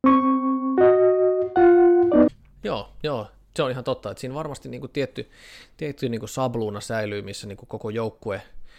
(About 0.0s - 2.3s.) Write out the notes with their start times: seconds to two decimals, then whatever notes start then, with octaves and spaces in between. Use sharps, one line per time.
0.04 C4 C#6
0.78 F#4 D#5
1.56 F4 F#5
2.12 B3 D#4 D5